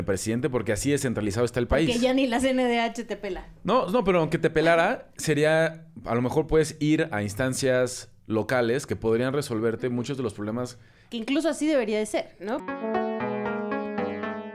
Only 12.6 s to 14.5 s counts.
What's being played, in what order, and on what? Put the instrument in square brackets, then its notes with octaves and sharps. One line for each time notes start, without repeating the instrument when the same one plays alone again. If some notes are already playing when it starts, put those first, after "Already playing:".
Already playing: [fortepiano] F#3
C#4
[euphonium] A3
[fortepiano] F#4
[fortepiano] B2 [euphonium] G#3
[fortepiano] A#3
C#4
G2
A3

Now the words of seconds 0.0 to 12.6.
presidente porque así descentralizado está el país. Que ya ni la CNDH te pela. No, no, pero aunque te pelara, sería. A lo mejor puedes ir a instancias locales que podrían resolverte muchos de los problemas. Que incluso así debería de ser, ¿no?